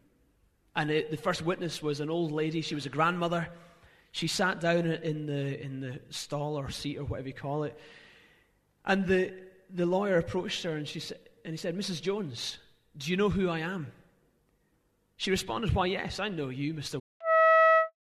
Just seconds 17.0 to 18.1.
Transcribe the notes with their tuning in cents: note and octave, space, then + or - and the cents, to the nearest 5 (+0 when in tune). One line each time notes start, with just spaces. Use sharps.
E5 -35